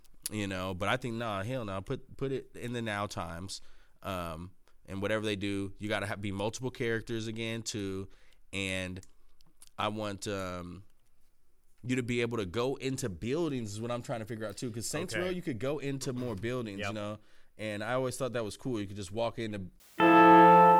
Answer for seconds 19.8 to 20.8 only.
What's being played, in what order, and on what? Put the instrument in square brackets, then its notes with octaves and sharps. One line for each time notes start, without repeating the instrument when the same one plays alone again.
[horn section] F3 [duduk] E4 [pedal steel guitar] A4